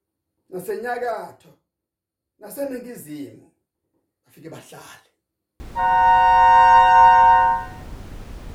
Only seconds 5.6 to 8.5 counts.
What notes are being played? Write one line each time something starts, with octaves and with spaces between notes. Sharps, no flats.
C5 F#5 A#5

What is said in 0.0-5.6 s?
nasenyakatho naseningizimu bafike bahlale.